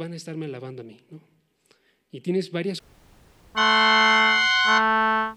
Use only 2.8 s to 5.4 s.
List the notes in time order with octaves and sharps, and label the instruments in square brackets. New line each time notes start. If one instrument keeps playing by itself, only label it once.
[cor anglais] A3 [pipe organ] F#5 C6
[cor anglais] A3